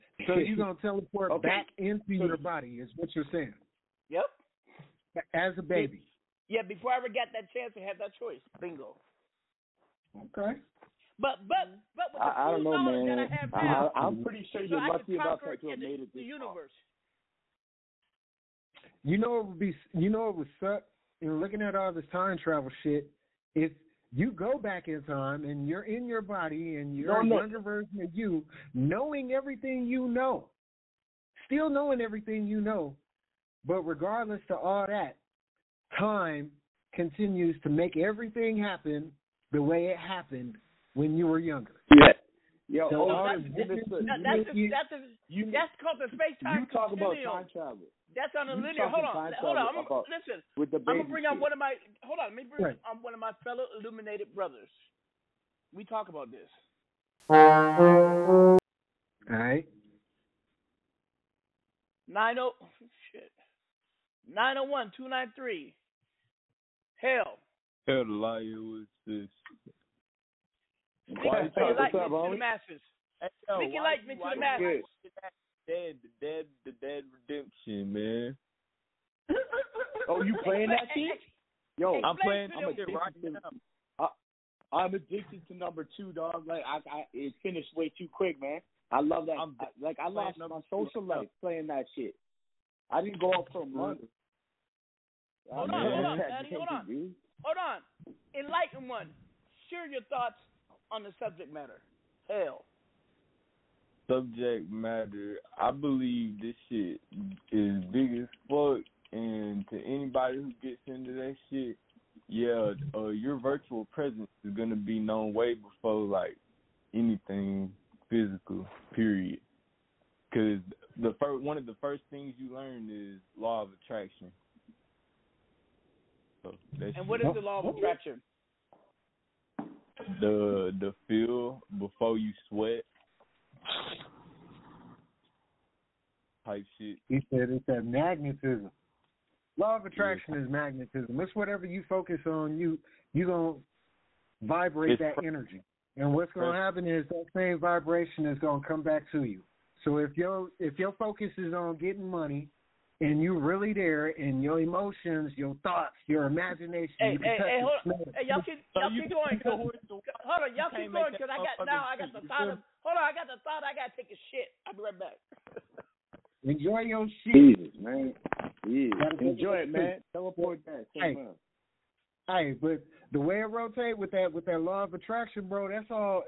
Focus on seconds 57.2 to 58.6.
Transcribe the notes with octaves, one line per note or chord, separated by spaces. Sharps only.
D#3
F3
F#3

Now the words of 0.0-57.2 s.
So you're gonna teleport Okay. back into your body, is what you're saying, Yep. as a baby. Yeah, before I ever got that chance to have that choice. Bingo. Okay. But but but with the I, I don't know, knowledge man. that I have I, now, I, I'm pretty sure you're I lucky can enough to have made it the this far. Universe. You know it would be. You know it would suck. In looking at all this time travel shit, if you go back in time and you're in your body and you're No, a no. younger version of you, knowing everything you know, still knowing everything you know, but regardless to all that, time continues to make everything happen the way it happened when you were younger. Yeah. Yo, So oh, all that's, this different- listen, That, that's a, that's a, you- that's called the space time you talk about continuum. time travel. That's on a you linear. Hold on, hold on. I'm, about- listen, with the I'm gonna bring on one of my. Hold on, let me bring Right. on one of my fellow illuminated brothers. We talk about this.